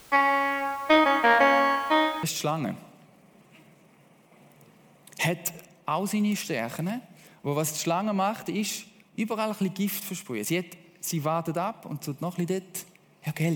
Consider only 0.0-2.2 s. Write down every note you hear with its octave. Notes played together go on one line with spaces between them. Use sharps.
C#4
D#4
C#4
A#3
C#4
D#4